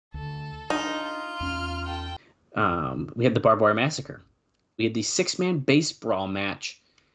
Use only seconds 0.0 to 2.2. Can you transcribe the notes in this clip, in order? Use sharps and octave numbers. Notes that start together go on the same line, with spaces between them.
D2 A4
D4 D#4 F4
E2 C#4 F6
A4 G5